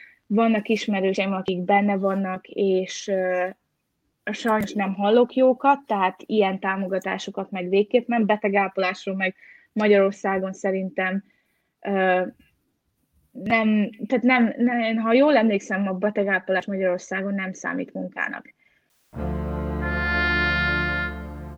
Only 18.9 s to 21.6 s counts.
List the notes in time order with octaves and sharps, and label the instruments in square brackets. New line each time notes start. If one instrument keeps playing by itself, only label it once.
[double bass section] D2 D3 F3
[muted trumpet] F4